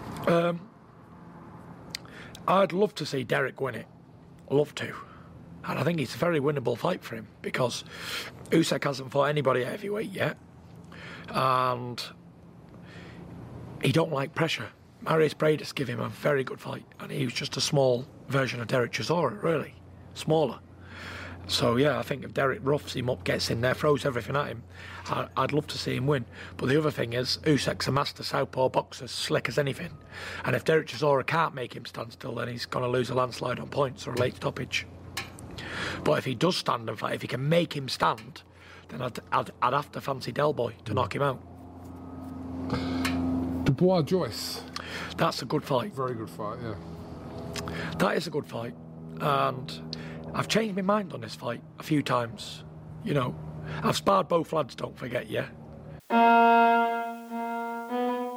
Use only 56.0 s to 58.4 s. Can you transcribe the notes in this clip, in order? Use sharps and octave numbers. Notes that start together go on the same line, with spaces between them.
A#3
A#3
B3